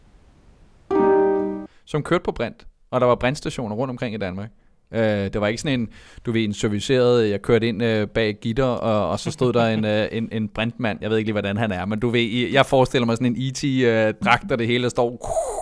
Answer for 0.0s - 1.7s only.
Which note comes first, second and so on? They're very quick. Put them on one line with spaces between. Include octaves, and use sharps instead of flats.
G4 D#4 G3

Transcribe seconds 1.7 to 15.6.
som kørte på brint. Og der var brintstationer rundt omkring i Danmark. Øh, det var ikke sådan en, du ved, en serviceret, jeg kørte ind øh, bag gitter, og, og så stod der en, øh, en, en brintmand, jeg ved ikke lige, hvordan han er, men du ved, jeg forestiller mig sådan en E.T.-dragt, og det hele der står,